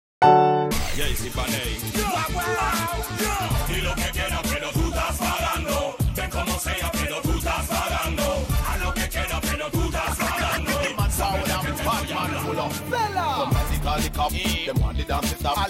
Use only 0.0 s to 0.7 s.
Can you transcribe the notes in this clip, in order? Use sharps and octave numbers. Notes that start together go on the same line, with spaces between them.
D3 F#3 F#5 A5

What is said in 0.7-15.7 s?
Jaycee Panay. Y lo que quiera, pero tú estás pagando. Ven como sea, pero tú estás pagando. A lo que quiera, pero tú estás pagando. Call the cop, them want the dance to stop.